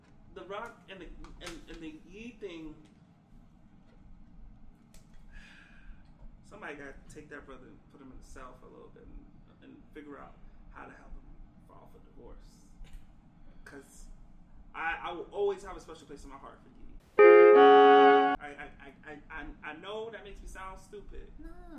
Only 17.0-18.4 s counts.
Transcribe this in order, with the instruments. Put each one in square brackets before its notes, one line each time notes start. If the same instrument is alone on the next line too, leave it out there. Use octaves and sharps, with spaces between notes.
[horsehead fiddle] F4 C5 [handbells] G#4
[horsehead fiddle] C#4 F#5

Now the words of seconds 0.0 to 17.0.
the Rock and the and, and the Yee thing. Somebody got to take that brother and put him in the cell for a little bit and, and figure out how to help him file for divorce. Because I, I will always have a special place in my heart for Yee.